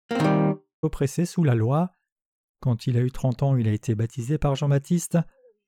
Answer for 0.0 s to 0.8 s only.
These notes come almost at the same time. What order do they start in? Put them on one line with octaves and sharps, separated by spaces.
A#3 C4 D#3 G3